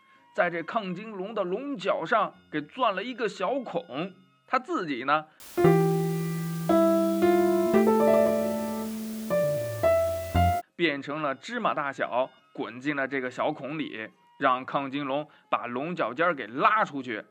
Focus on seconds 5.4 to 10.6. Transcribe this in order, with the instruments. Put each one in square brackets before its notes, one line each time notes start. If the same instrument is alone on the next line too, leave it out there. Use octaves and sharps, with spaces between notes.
[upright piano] F4
[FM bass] E3 [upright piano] G4
[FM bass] G3 [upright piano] E4
[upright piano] F4
[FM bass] A#3
[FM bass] A3 [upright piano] G4
[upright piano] A4
D5
E5
D5
D5
[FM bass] F3 [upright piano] D5
[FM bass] D3
A#2
A2
[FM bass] F2 [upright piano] E5
[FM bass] F2 [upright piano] F5